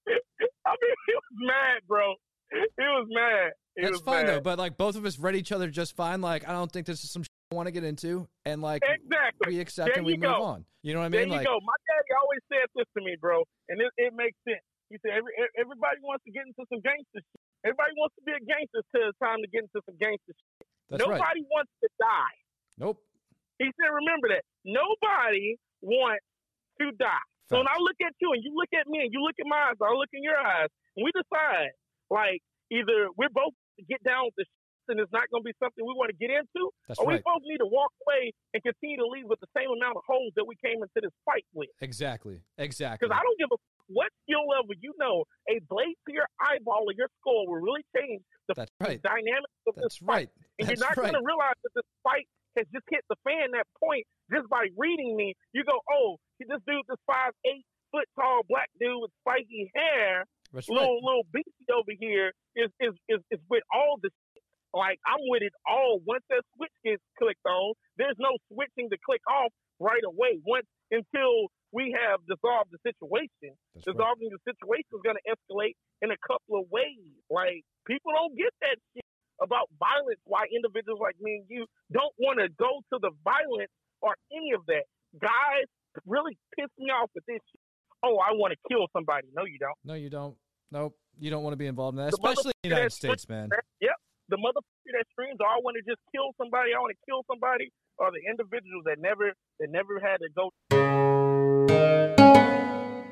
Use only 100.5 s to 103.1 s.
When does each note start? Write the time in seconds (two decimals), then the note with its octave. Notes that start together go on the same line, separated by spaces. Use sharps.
100.71 C#3
101.68 D#3
102.18 C#4
102.35 B3